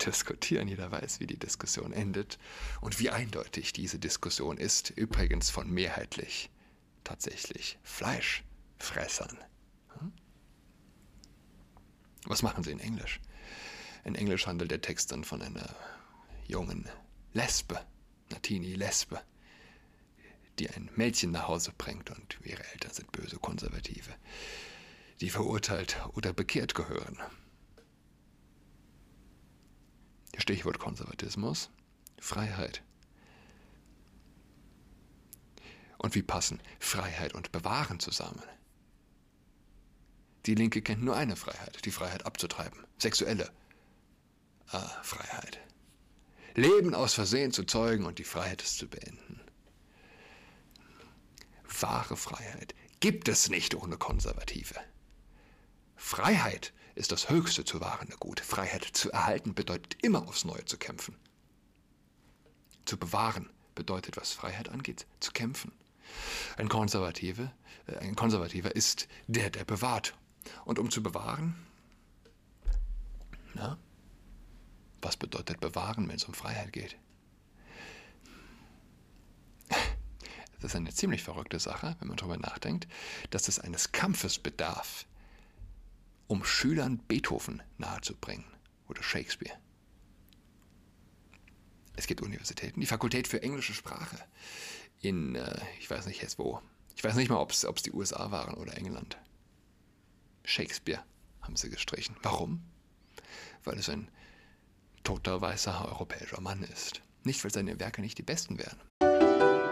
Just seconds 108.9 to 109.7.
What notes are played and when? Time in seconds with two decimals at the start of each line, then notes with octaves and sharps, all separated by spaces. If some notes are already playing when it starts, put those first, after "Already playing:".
109.01 D4 F#4
109.21 E4 G4
109.40 G4 B4